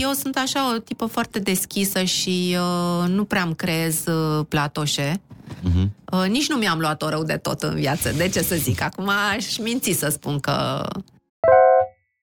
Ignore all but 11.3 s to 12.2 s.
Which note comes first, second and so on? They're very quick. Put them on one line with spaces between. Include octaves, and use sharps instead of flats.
E5 C5 F#5